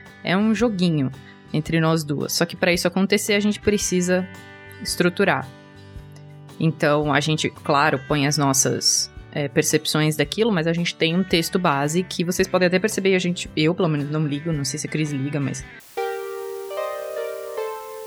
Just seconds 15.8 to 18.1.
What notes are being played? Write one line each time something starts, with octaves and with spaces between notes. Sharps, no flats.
G4 A#4
D5
C5 D#5
A#4 D5
A4 C5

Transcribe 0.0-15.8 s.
É um joguinho entre nós duas. Só que para isso acontecer, a gente precisa estruturar. Então, a gente, claro, põe as nossas é, percepções daquilo, mas a gente tem um texto base que vocês podem até perceber, a gente, eu pelo menos não ligo, não sei se a Cris liga, mas